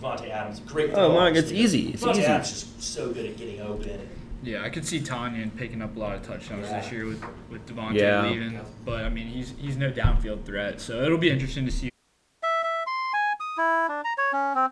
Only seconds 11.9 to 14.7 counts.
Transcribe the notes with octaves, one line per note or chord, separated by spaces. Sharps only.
E5
E5
C6
G#5
D#6
E4
D4
A#5
C#5
C#4
C4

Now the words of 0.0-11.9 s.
Davante Adams, great. Oh, throw, my, obviously, it's easy. It's Davante easy. Adams just so good at getting open. And, Yeah, I could see Tonyan picking up a lot of touchdowns Yeah. this year with with Davante Yeah. leaving, but I mean he's he's no downfield threat, so it'll be interesting to see